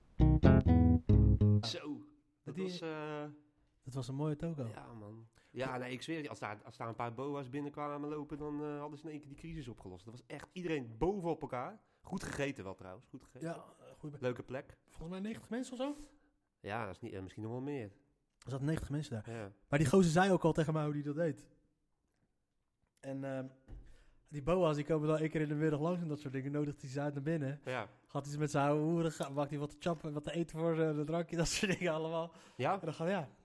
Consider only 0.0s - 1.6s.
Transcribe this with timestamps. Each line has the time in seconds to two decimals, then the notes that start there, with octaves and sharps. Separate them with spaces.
0.20 B1 D#3
0.43 D1 F2 C3 G#3
0.65 E2 G#2 A#3 B3
1.09 C2 G#2
1.41 G#2